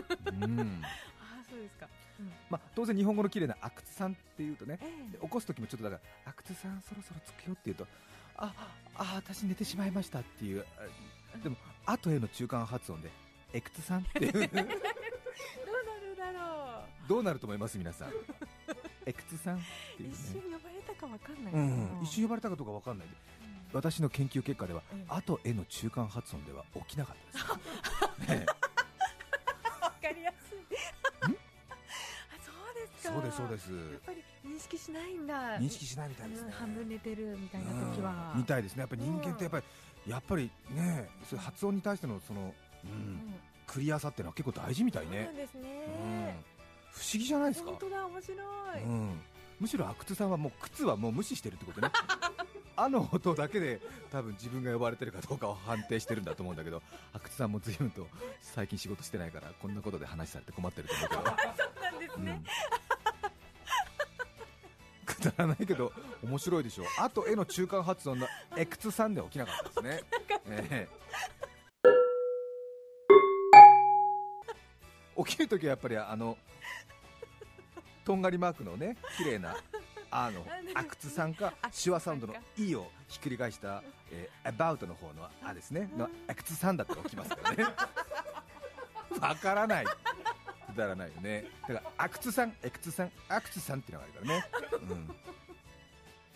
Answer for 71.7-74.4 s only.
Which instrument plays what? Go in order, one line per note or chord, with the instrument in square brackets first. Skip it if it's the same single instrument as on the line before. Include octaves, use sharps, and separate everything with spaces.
[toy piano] B4
G4
G#5